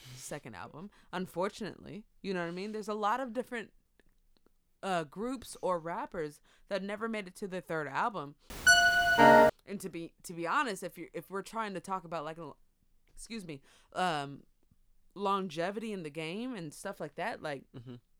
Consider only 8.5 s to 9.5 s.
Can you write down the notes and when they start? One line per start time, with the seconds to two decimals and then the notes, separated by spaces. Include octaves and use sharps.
8.67 F5 F#6
9.19 C#3 A#3 D4 D#5